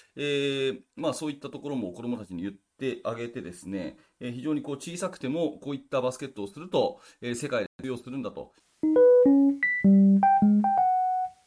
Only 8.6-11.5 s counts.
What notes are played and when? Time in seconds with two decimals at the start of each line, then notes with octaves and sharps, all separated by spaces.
8.83 D#4
8.96 B4
9.26 C#4
9.63 B6
9.84 G3
10.23 G5
10.42 G#3
10.64 G5
10.78 F#5